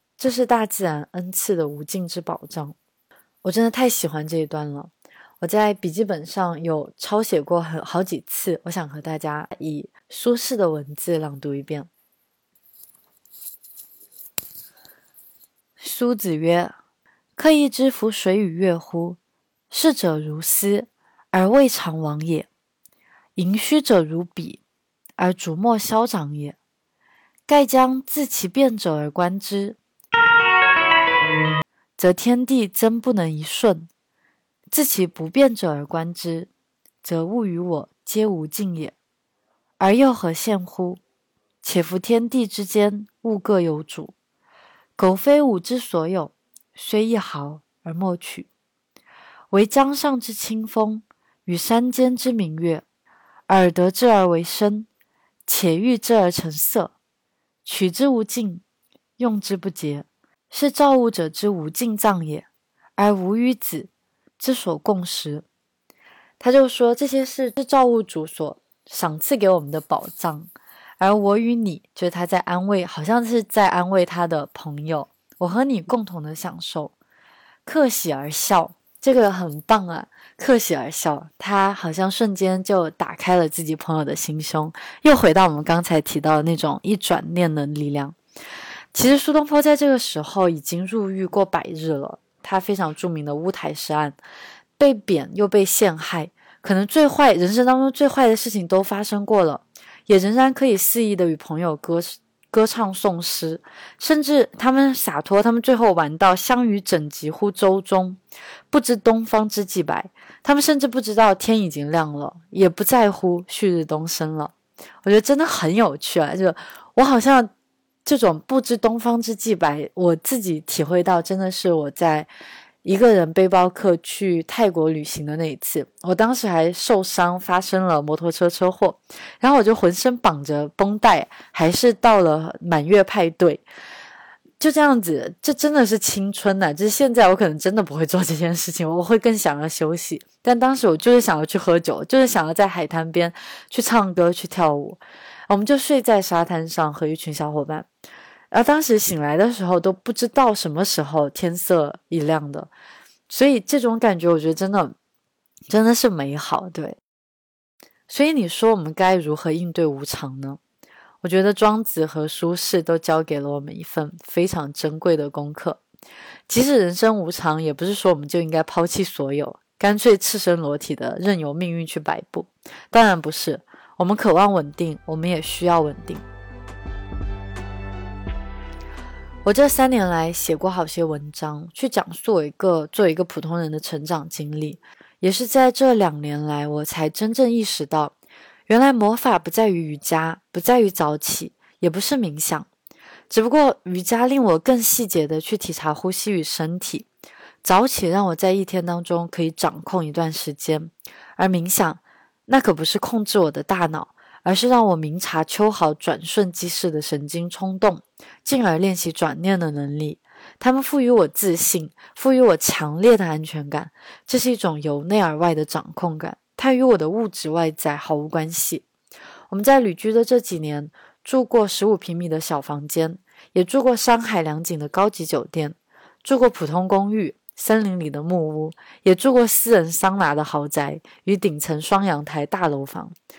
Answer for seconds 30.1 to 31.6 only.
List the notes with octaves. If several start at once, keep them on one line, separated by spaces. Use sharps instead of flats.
A#4
A#4
F#4
C#5
E4
B5
B4
D#3
D#5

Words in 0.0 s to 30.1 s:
这是大自然恩赐的无尽之宝藏。我真的太喜欢这一段了，我在笔记本上有抄写过很好几次。我想和大家以苏轼的文字朗读一遍。苏子曰：“客亦知夫水与月乎？逝者如斯，而未尝往也；盈虚者如彼，而逐末消长也。盖将自其变者而观之，